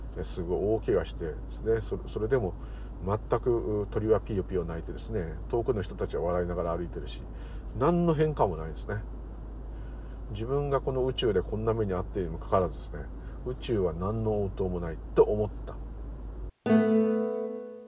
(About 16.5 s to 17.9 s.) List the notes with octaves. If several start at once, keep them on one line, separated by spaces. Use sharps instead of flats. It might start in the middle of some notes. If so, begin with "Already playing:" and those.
A3 B3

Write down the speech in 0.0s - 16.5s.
すごい大怪我してですねそれでも全く鳥はピヨピヨ鳴いてですね遠くの人たちは笑いながら歩いてるし何の変化もないですね。自分がこの宇宙でこんな目に遭っているにもかかわらずですね宇宙は何の応答もないと思った。